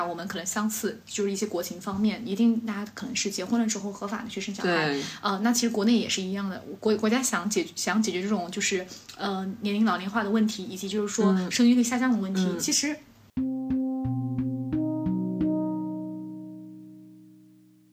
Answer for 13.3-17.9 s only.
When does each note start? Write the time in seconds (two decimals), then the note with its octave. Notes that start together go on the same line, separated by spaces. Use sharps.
13.37 C4
13.70 C4
14.05 B2
14.38 C4
14.73 D#4
15.06 F#3
15.41 D#4